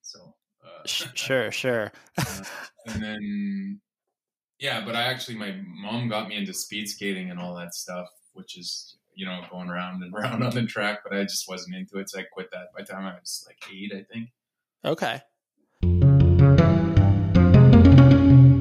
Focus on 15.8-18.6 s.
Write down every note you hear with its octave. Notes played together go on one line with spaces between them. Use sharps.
F2
C#3
F2
C#3
G2 E3
G2
F2 F3
C3 G#3
F2 A#3
C#4
C3
C#4
F2 C#4
C3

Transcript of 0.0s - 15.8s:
So uh, sure, sure. uh, and then, yeah, but I actually, my mom got me into speed skating and all that stuff, which is, you know, going around and around on the track, but I just wasn't into it. So I quit that by the time I was like eight, I think. Okay.